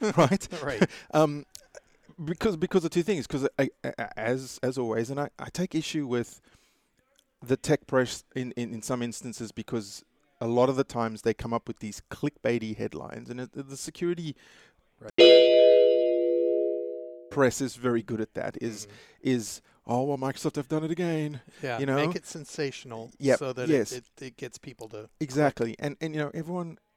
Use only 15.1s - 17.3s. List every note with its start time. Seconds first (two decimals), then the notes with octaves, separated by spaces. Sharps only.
15.18 F4 G#4 B4 D#5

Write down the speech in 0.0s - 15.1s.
right right, um, because because of two things. Because as as always, and I, I take issue with the tech press in, in, in some instances because a lot of the times they come up with these clickbaity headlines, and it, the security right.